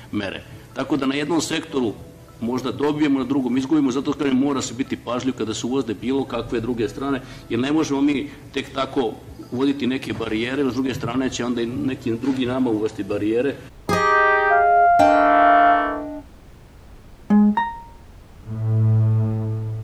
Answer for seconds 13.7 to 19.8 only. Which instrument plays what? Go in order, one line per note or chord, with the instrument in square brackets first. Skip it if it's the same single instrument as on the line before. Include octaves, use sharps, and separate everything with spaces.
[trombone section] D#4 G4 [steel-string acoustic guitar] G#4 D#5
[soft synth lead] F5
[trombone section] D#3 E3 A3 [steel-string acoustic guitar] D4 D#5 G5
[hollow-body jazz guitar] G#3
A#5
[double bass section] A2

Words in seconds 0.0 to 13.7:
mere. Tako da na jednom sektoru možda dobijemo, na drugom izgubimo, zato kažem mora se biti pažljiv kada se uvozde bilo kakve druge strane, jer ne možemo mi tek tako uvoditi neke barijere, s druge strane će onda i neki drugi nama uvesti barijere